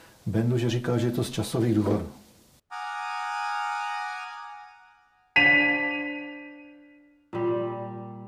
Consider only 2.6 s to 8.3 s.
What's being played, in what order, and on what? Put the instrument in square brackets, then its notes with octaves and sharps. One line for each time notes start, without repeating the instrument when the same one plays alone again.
[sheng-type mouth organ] F#5 G#5 A#5 D6 D#6 F6
[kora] D4 C5 C#5 [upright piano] B6 D#7 F7
[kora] A#2 G3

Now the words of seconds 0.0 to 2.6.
Bendu, že říkal, že je to z časových důvodů.